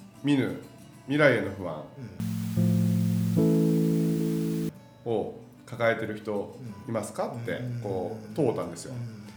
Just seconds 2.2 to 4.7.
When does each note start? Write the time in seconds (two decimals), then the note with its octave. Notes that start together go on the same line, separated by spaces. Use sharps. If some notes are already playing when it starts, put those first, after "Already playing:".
Already playing: A2 F3 A3
2.56 A2 F3 A3
3.37 E3 A3 C#4 E4 A4
4.16 E3 A3 C#4 E4 A4